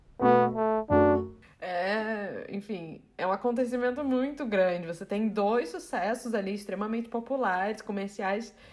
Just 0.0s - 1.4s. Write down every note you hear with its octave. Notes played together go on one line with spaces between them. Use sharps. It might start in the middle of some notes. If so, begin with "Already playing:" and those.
B2 A3 B3 F#4 B4
A3
F#2 F#3 A3 D4 F#4